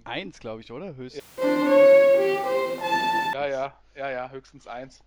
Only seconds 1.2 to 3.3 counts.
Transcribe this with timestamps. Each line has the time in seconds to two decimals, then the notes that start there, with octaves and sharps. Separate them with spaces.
1.39 D4 C5
1.69 C#5
2.18 G4
2.48 C5
2.82 A5